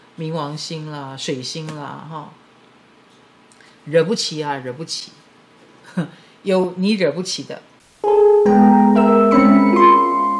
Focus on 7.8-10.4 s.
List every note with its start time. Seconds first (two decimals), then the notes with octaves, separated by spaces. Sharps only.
8.04 G#4 A4
8.46 G#3 B3 G5 A#5
8.95 A#4 E5 E6
9.31 G#3 C4 C#4 B5 C#7
9.73 F4 C6